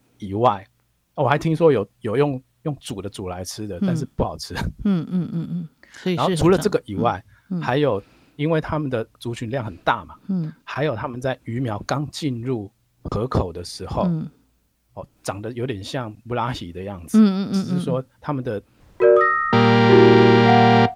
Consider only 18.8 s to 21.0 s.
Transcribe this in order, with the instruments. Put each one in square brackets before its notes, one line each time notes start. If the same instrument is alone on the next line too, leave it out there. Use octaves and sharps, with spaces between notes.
[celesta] F#4 A#4 D5
D#6 E6 A#6
[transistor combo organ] A#2 G3 A#3
[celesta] E4 F#4 G4
F5 F#5